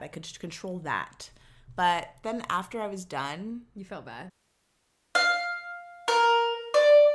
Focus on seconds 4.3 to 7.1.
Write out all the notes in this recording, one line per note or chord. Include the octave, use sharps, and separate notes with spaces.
F5
A#4
D5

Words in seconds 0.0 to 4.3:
I could just control that. But then after I was done, You felt bad.